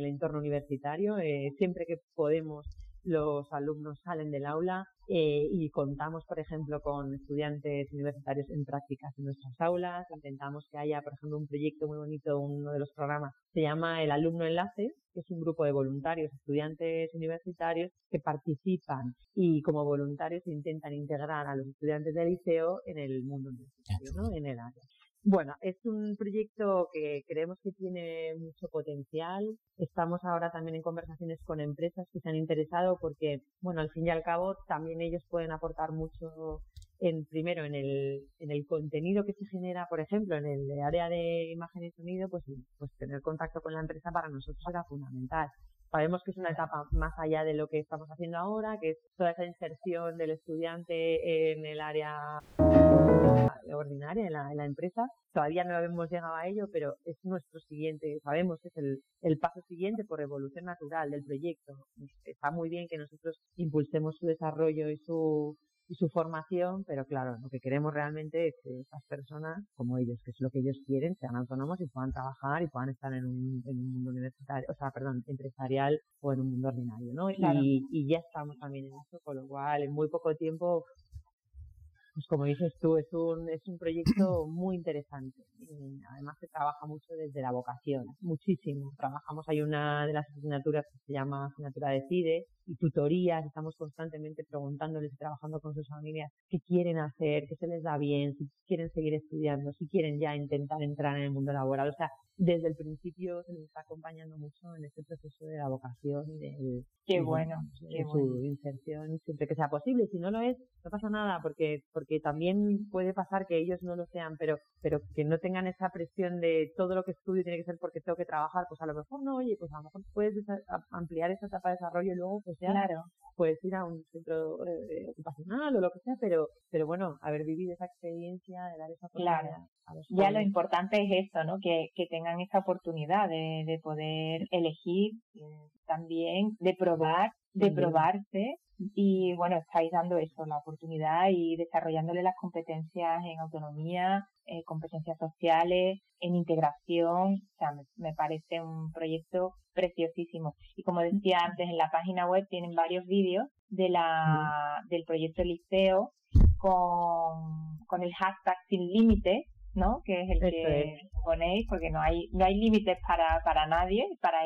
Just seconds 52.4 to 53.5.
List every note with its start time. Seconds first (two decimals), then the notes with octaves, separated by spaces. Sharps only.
52.59 E2 D#4 D#5
52.75 E2 D#4 D#5
52.91 D#3 C#5
53.08 A3 B4
53.24 B2 C#5